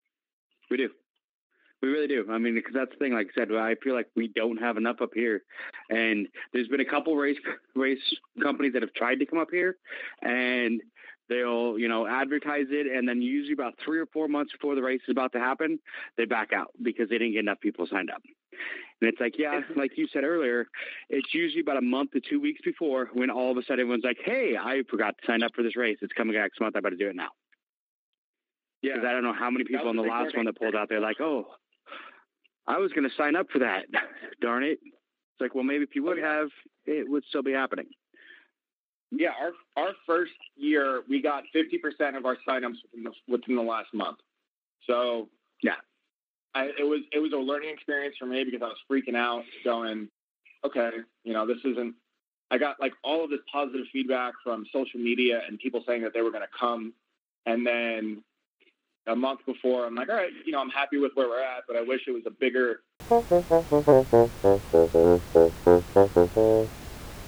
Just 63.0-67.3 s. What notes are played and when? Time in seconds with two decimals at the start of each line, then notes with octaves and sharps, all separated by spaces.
63.11 A#3
63.31 F3
63.51 E3
63.71 D3
63.87 D3
63.92 C3
64.13 A#2
64.44 G2
64.73 E2
64.94 E2
65.04 F2
65.35 E2
65.66 F2
65.96 G2
66.16 F2
66.36 A2